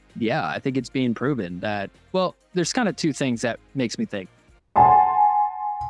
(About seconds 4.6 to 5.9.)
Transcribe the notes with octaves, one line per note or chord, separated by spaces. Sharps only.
F#5 G#5 A5 C6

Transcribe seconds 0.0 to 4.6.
Yeah, I think it's being proven that. Well, there's kind of two things that makes me think.